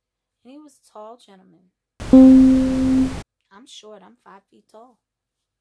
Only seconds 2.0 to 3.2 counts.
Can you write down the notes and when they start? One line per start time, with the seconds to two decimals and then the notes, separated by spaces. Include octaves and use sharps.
2.13 C4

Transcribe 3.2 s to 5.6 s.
I'm short, I'm five feet tall.